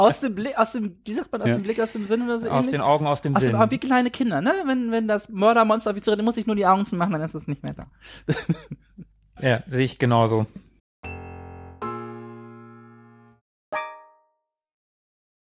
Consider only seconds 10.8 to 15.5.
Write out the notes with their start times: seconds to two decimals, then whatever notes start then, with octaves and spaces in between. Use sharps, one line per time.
11.03 F1 E7
11.82 A#2 G#4 C6 E6
13.72 D#5 G#5 A#5 D6